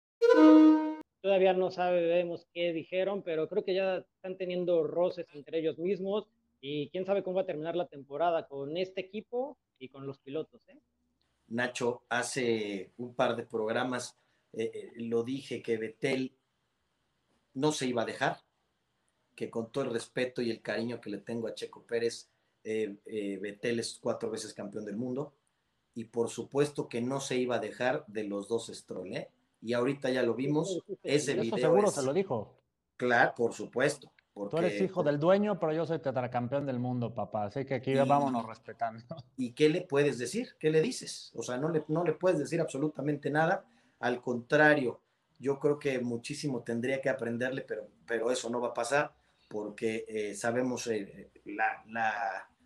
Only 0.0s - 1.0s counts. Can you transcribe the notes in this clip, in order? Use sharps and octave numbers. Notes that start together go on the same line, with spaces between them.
A#4
B4
D#4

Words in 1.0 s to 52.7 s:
Todavía no sabemos qué dijeron, pero creo que ya están teniendo roces entre ellos mismos y quién sabe cómo va a terminar la temporada con este equipo y con los pilotos. ¿eh? Nacho, hace un par de programas eh, eh, lo dije que Betel no se iba a dejar, que con todo el respeto y el cariño que le tengo a Checo Pérez, Betel es cuatro veces campeón del mundo y por supuesto que no se iba a dejar de los dos Stroll, ¿eh? y ahorita ya lo vimos. Ese video seguro se lo dijo. Claro, por supuesto. Tú eres hijo del dueño, pero yo soy tetracampeón del mundo, papá. Así que aquí vámonos respetando. ¿Y qué le puedes decir? ¿Qué le dices? O sea, no le, no le puedes decir absolutamente nada. Al contrario, yo creo que muchísimo tendría que aprenderle, pero, pero eso no va a pasar porque eh, sabemos eh, la, la,